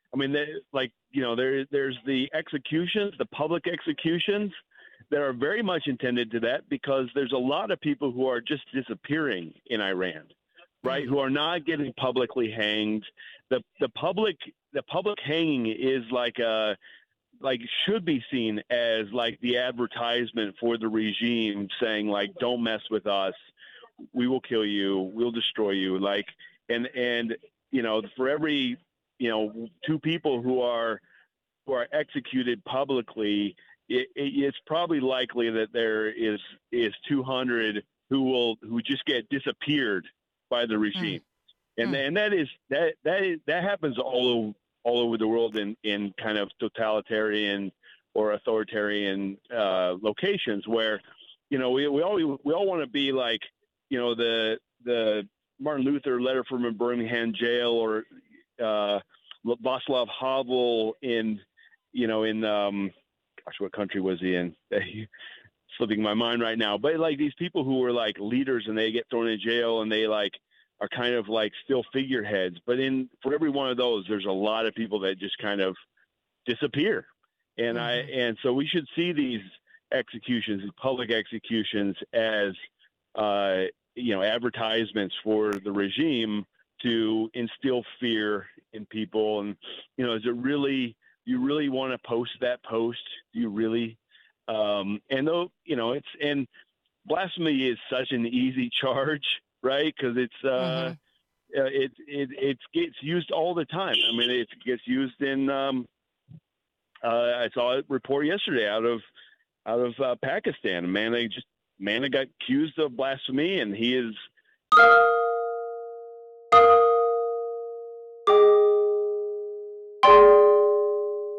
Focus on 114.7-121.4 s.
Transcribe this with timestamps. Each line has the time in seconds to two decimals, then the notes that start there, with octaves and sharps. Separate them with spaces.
114.72 D#6
114.77 A#4 F5 F6
116.52 A#4 F5 D#6
118.27 G#4 D#5 G5 D6
120.03 G#4 D5 G5 C6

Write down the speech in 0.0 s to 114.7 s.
I mean, that, like you know, there there's the executions, the public executions that are very much intended to that because there's a lot of people who are just disappearing in Iran, right? Who are not getting publicly hanged. The the public the public hanging is like a like should be seen as like the advertisement for the regime saying like don't mess with us we will kill you we'll destroy you like and and you know for every you know two people who are who are executed publicly it, it, it's probably likely that there is is 200 who will who just get disappeared by the regime. And and that is that that is that happens all over all over the world in in kind of totalitarian or authoritarian uh, locations where you know we we all we all want to be like you know the the Martin Luther letter from a Birmingham jail or uh, Václav Havel in you know in um, gosh what country was he in slipping my mind right now. But like these people who were like leaders and they get thrown in jail and they like are kind of like still figureheads. But in for every one of those, there's a lot of people that just kind of disappear. And I and so we should see these executions, these public executions, as uh, you know advertisements for the regime to instill fear in people. And you know, is it really you really want to post that post? Do you really? Um, and though you know, it's and blasphemy is such an easy charge, right? Because it's uh, uh, it it it gets used all the time. I mean, it gets used in. Um, uh, I saw a report yesterday out of out of uh, Pakistan. A man they just man got accused of blasphemy, and he is,